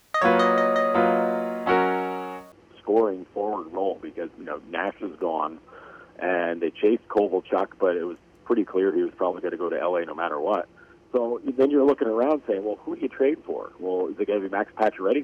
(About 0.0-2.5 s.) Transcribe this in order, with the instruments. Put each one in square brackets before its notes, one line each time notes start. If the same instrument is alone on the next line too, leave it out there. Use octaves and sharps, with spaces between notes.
[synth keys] D#5
[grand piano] F#3 A#3 F4 B4 [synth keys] C#5
[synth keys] D#5
D#5
D#5
[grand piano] F#3 A#3 F4 B4
F#3 C#4 F#4 A#4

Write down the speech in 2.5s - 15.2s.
scoring forward role because you know Nash is gone, and they chased Kovalchuk, but it was pretty clear he was probably going to go to LA no matter what. So then you're looking around saying, well, who do you trade for? Well, is it going to be Max Pacioretty?